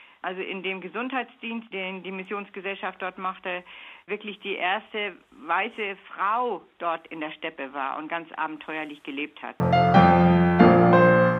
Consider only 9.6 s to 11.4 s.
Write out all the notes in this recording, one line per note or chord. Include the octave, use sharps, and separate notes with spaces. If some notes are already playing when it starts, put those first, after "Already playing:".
Already playing: F1 F2 F3
F5
F2 F3 G5
A#1 A#2 F3 F5
C5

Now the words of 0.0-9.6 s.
also in dem Gesundheitsdienst, den die Missionsgesellschaft dort machte, wirklich die erste weiße Frau dort in der Steppe war und ganz abenteuerlich gelebt hat.